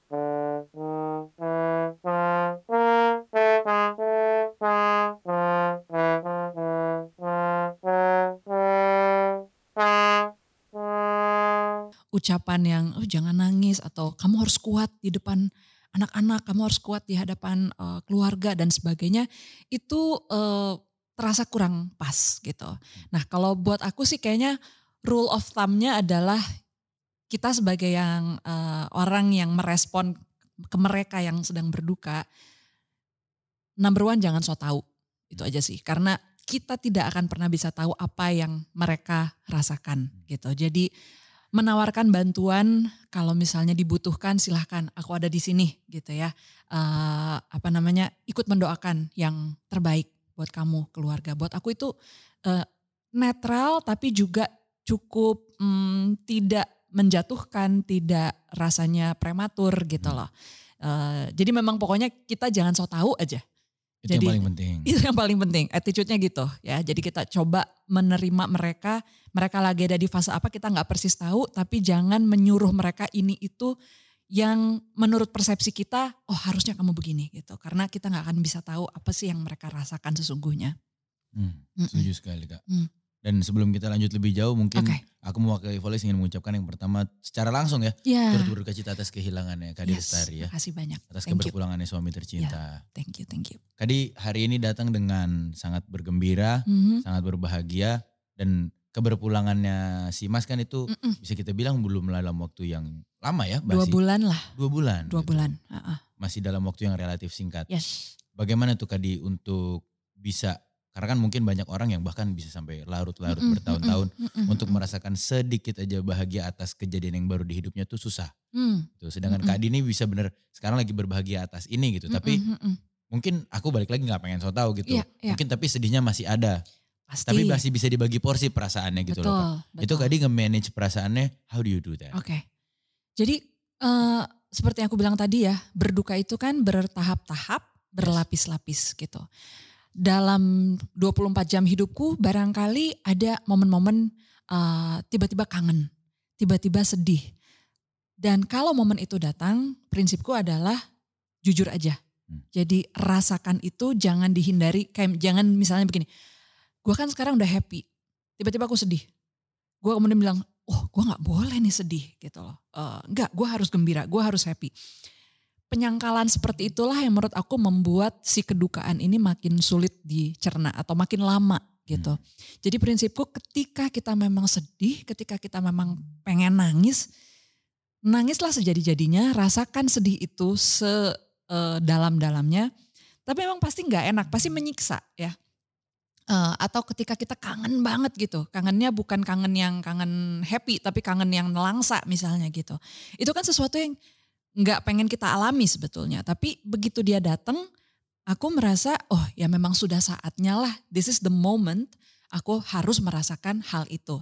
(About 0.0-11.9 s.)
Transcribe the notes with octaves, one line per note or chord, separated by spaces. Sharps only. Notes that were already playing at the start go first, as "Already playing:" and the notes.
D3
D#3
E3
F3
A#3
A3
G#3
A3
G#3
F3
E3
F3
E3
F3
F#3
G3
G#3
G#3